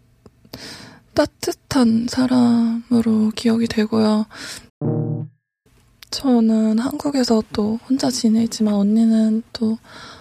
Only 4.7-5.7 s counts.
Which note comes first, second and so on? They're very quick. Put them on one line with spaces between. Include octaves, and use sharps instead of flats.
D3 A#2 D#3